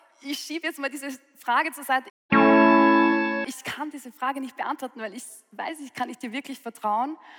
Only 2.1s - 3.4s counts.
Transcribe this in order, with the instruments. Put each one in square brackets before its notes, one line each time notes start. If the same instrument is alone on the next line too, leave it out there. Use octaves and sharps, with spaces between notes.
[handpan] A3 [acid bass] C#4 [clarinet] E4 [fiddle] C#5 A5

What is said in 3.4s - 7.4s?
Ich kann diese Frage nicht beantworten, weil ich weiß, ich kann ich dir wirklich vertrauen.